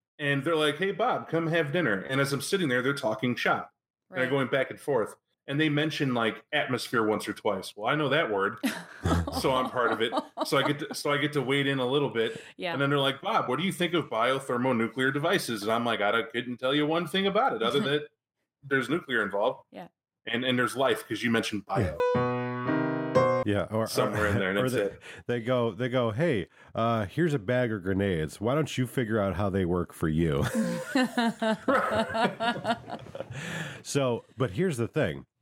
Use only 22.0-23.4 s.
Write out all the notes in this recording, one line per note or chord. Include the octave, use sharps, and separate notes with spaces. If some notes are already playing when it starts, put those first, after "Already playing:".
Already playing: B4
B2
C3 D#3
B2 C5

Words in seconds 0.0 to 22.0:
and they're like, "Hey, Bob, come have dinner." And as I'm sitting there, they're talking shop. They're going back and forth. And they mention like atmosphere once or twice. Well, I know that word, so I'm part of it. So I get to, so I get to wade in a little bit. Yeah. And then they're like, Bob, what do you think of biothermonuclear devices? And I'm like, I couldn't tell you one thing about it other than there's nuclear involved. Yeah. And and there's life because you mentioned bio.